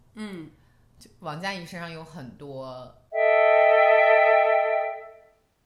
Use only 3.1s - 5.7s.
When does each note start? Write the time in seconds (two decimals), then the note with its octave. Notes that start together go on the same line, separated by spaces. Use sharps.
3.12 A4 D#5 E5 G5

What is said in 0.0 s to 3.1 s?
嗯，王佳怡身上有很多